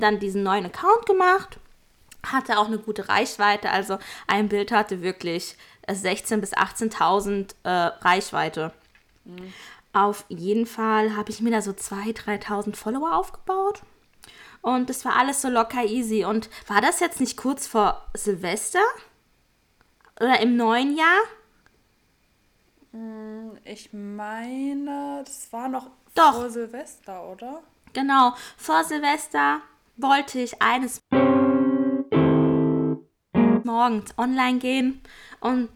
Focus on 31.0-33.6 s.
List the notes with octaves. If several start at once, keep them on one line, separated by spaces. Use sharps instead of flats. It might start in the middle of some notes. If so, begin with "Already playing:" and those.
C4 C#4 G4 C5 C#5
D#3 C4 E4 G4 A4
F#3 G#3 A#3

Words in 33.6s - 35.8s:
Morgens online gehen und